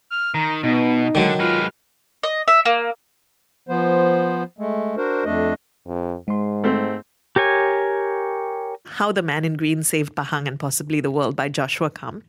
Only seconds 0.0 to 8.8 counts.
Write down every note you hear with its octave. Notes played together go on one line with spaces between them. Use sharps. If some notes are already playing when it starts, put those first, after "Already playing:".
F6
D#3 A#5
B2 B3 D#4
D3 D#3 F#3 G#3
G#3 F4 B4 F6
D#5
E5
A#3
F3 B3 C5
G#3 A3
D4 F#4 A#4 C5
F2 A3 D4 D#5
F2
G#2 G#3 C6
A3 C4
G4 A#4 C#5 G#5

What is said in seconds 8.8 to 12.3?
How the Man in Green Saved Pahang and Possibly the World by Joshua Kam.